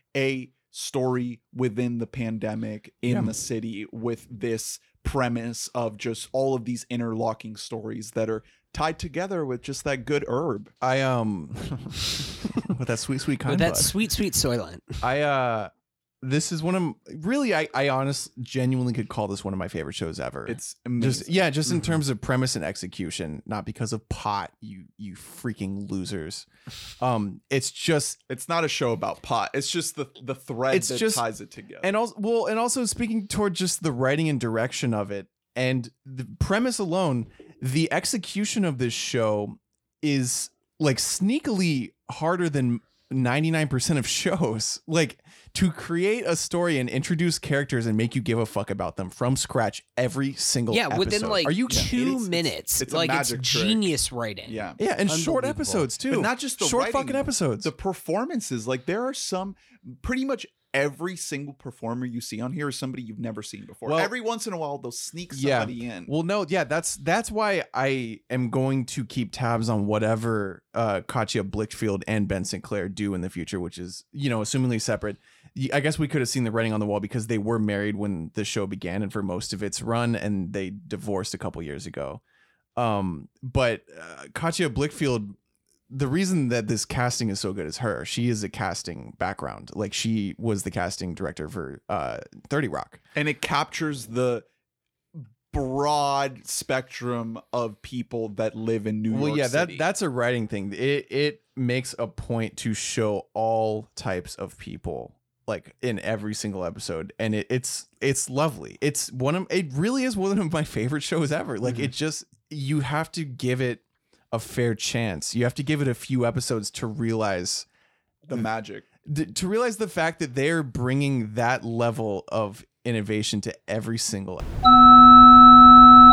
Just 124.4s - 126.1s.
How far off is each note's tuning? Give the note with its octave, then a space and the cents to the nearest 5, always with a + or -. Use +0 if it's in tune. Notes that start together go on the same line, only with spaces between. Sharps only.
B3 +0 E6 -15